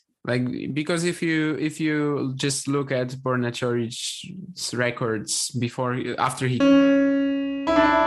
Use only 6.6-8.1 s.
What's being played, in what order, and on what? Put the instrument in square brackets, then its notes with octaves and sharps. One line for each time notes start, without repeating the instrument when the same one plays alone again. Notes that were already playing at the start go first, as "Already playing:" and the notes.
Already playing: [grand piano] C#4
E4
D4
E4